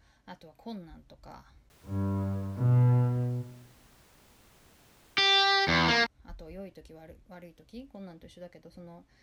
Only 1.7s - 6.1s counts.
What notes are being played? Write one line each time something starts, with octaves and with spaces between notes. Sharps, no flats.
G2
B2
G4
E2
A#3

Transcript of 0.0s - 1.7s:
あとは困難とか